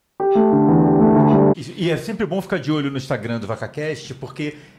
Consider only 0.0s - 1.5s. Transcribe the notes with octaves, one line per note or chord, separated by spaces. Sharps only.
G4
A3
D3
E2
G4
A3
D2
G3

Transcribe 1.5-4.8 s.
E, e é sempre bom ficar de olho no Instagram do VacaCast, porque